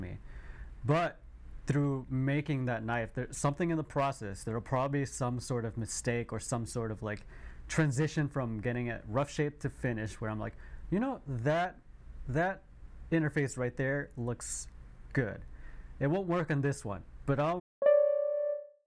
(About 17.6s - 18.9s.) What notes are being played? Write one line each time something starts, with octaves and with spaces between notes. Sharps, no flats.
C#5 D5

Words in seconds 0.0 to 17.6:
me. But through making that knife, there's something in the process. There will probably be some sort of mistake or some sort of like transition from getting it rough shape to finish where I'm like, you know, that that interface right there looks good. It won't work on this one, but I'll